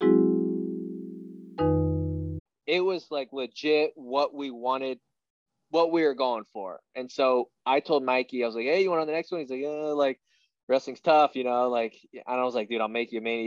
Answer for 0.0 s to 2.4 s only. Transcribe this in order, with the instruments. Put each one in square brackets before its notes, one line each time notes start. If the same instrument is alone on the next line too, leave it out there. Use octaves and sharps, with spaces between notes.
[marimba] F#3 G#3 C4 E4 F#4 G#4
F2 D#3 D#4 B4 G#5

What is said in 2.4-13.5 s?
it was like legit what we wanted what we were going for. And so I told Mikey, I was like, hey, you want on the next one? He's like, yeah, like wrestling's tough, you know, like, and I was like, dude, I'll make you a main